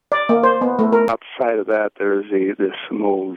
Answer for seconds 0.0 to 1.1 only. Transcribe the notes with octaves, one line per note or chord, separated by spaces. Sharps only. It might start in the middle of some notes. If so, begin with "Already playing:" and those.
D5
A#3
C5
B3
A3
A#4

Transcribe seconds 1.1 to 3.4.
outside of that there's a, this mold